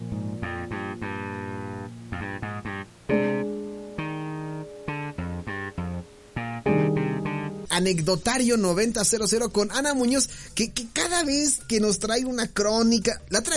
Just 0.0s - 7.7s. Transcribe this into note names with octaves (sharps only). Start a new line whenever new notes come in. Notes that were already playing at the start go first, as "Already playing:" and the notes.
Already playing: A#2 F3 A#3
G#2
F2
G2
G2
F2
G2
G#2
G2
C3 G#3 D4 G#4
D#3
D3
F2
G2
F2
A#2
C3 D#3 G3 D4 G#4
C3
D3